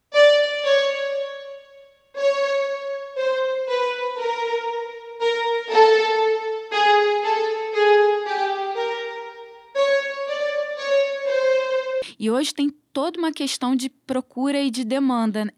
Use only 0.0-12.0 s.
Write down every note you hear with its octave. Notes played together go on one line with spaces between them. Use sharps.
D5
C#5
C#5
C5
B4
A#4
A#4
A4
G#4
A4
G#4
G4
A#4
C#5
D5
C#5
C5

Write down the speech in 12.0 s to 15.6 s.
E hoje tem toda uma questão de procura e de demanda.